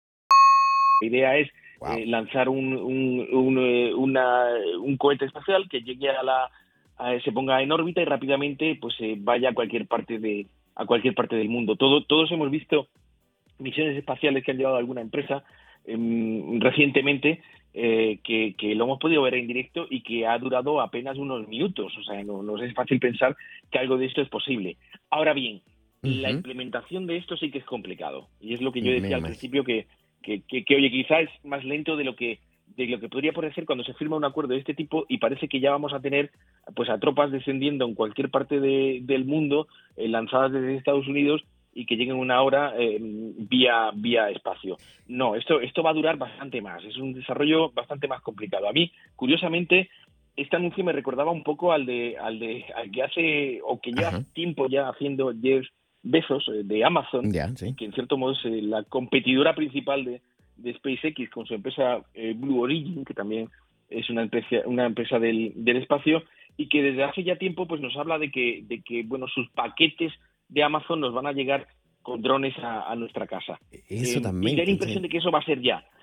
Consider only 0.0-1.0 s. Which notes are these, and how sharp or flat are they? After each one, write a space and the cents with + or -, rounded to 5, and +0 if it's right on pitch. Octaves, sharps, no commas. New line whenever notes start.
C#6 -30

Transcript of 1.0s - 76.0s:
idea es Wow. eh, lanzar un un, un, eh, una- un cohete espacial que llegue a la a- se ponga en órbita y rápidamente pues vaya a cualquier parte de a cualquier parte del mundo todo todos hemos visto misiones espaciales que han llevado a alguna empresa em, recientemente que, que lo hemos podido ver en directo y que ha durado apenas unos minutos. O sea, no, no es fácil pensar que algo de esto es posible. Ahora bien, la implementación de esto sí que es complicado. Y es lo que yo Me decía al principio, que, que, que, que, oye, quizá es más lento de lo que de lo que podría parecer cuando se firma un acuerdo de este tipo y parece que ya vamos a tener pues a tropas descendiendo en cualquier parte de- del mundo eh, lanzadas desde Estados Unidos y que lleguen una hora eh, vía vía espacio. No, esto esto va a durar bastante más. Es un desarrollo bastante más complicado. A mí, curiosamente, este anuncio me recordaba un poco al de al de al que hace o que Ajá. tiempo ya haciendo Jeff Bezos eh, de Amazon sí. que en cierto modo es eh, la competidora principal de, de SpaceX con su empresa eh, Blue Origin, que también es una empresa, una empresa del, del espacio, y que desde hace ya tiempo pues nos habla de que, de que bueno, sus paquetes de Amazon nos van a llegar con drones a, a nuestra casa. Eso Eh, también. Y da la sí. impresión de que eso va a ser ya.